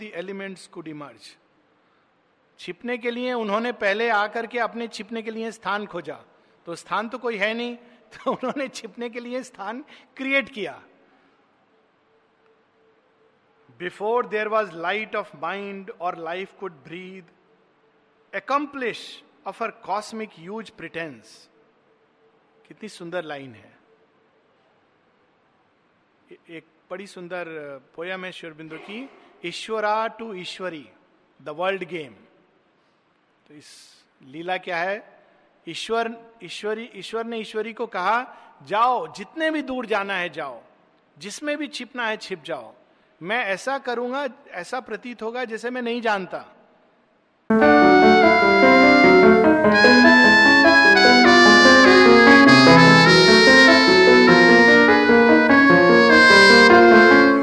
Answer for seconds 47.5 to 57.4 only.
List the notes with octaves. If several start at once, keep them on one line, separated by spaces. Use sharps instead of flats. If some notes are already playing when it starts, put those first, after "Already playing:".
Already playing: A3
D4 F#5
F#3
A3
E4 F5
G3
C4
D4
F#3
A3
D#4
G#3
G#5
B3
E4 A5
G#3
C#4
E4 G#5
G3
F#5
B3
F4 D5
G#3
C4
F#4 G#4
A#3
C#4
C3 G#4
E3
A4
G#3
F#3 A#4
A3
C4
E4 A4
F#3
B3
F3 A#4
A#3
D4
G#4 B4
A#3
D#4
C#4 C#5
F3
A#3
D#4 C5
G3
A#3
F4 C5
A3
C#4